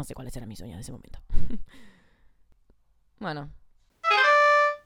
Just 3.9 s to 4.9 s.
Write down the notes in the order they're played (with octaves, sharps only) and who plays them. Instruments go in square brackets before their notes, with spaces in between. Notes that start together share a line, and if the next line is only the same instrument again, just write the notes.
[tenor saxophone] E5
G#4
C5
D5